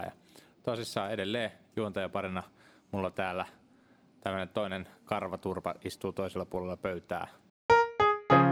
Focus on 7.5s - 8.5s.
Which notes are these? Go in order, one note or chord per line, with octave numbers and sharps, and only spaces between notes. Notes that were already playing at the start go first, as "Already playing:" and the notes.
A#4
G#4
C#3 F3 G#4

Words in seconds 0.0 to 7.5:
Ja tosissaan edelleen juontajaparina mulla täällä tämmöinen toinen karvaturpa istuu toisella puolella pöytää,